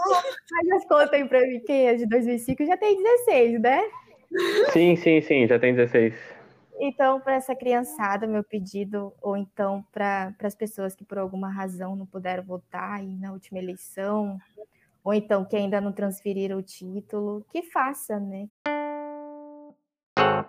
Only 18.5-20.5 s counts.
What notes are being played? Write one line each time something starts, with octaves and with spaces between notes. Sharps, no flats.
D4
G#1 C4 G#4 A4 C#5 F#5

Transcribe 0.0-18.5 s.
Faz as contas aí para mim, quem é de 2005 já tem 16, né? Sim, sim, sim, já tem 16. Então, para essa criançada, meu pedido, ou então para as pessoas que por alguma razão não puderam votar aí na última eleição, ou então que ainda não transferiram o título, que façam, né?